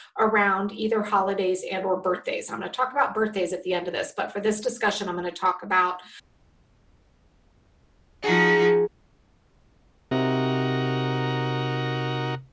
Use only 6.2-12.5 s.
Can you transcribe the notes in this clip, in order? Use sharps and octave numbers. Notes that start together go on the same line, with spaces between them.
F3 D#4 F#4 G#4
C3 D#4 F#4 A#4